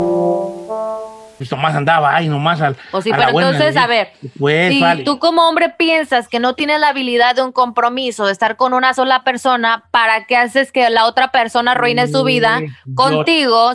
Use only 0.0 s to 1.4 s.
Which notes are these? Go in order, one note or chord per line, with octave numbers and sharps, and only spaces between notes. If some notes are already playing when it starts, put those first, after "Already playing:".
Already playing: F3 G3
A3